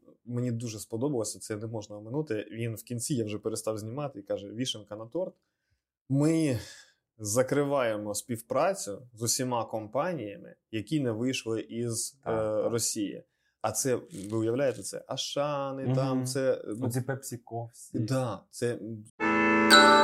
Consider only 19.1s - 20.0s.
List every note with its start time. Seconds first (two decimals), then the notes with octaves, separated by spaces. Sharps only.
19.19 E2 A2 A4
19.71 D4 G4 E6 F#6 G6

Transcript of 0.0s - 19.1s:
мені дуже сподобалося, це не можна оминути. Він в кінці я вже перестав знімати і каже: вішенка на торт. Ми закриваємо співпрацю з усіма компаніями, які не вийшли із Так, е, так. Росії. А це, ви уявляєте, це Ашани, там Мгм. це. Ну, Оці PepsiCo всі. да, це